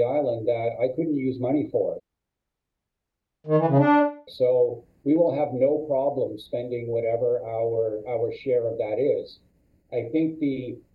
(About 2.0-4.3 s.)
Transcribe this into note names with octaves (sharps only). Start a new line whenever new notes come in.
D#3
E3
C#3
D4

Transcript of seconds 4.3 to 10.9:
So we will have no problem spending whatever our our share of that is. I think the